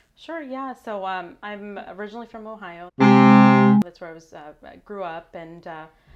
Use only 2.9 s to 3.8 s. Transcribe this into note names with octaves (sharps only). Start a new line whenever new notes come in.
C3 G#3